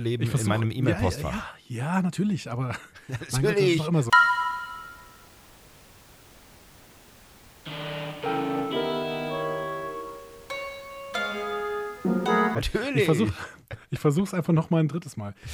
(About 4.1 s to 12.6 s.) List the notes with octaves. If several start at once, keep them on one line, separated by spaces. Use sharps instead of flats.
B5 E6 F6 A#6
D#3 D4
C#3 E3 A4 A#4 G5
D#3 B3 E4 G4 A#4
C#5
C#5
G#3 B3 F5
G#4
F3 F#3 A#3
A3 G#4 A#4 F#5 B5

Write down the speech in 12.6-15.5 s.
natürlich. Ich versuche versuch's einfach noch mal ein drittes Mal.